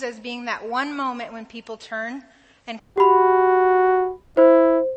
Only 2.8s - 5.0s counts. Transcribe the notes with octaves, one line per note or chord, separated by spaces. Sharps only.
F#4 G4 B5
E4 C5